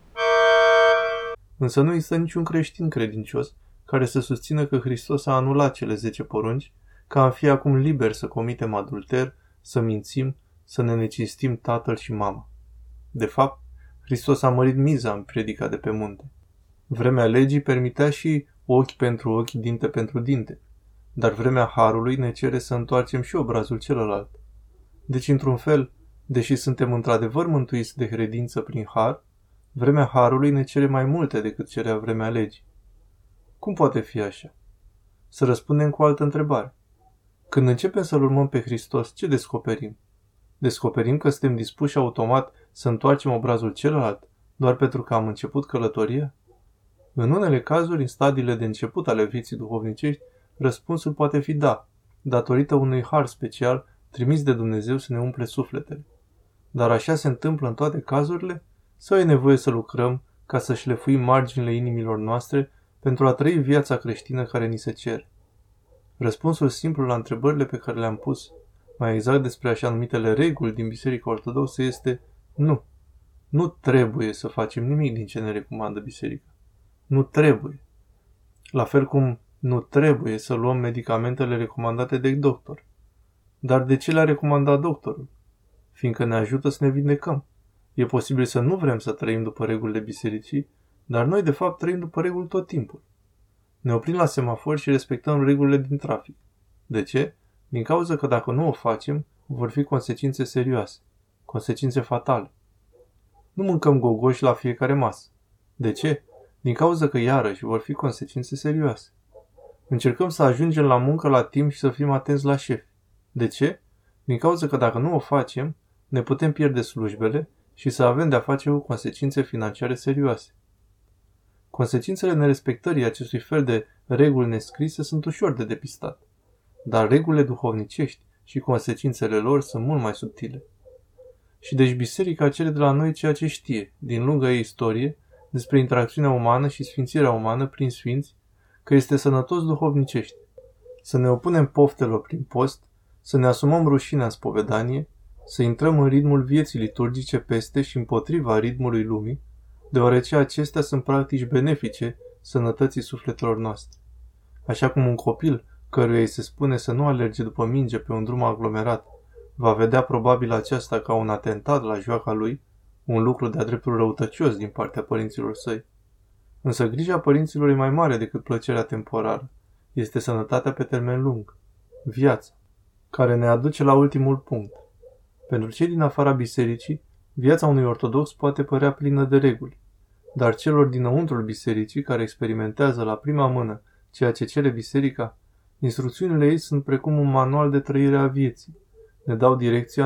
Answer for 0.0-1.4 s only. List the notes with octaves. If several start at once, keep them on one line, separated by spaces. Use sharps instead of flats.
A#4 E5 C#6 D6 G6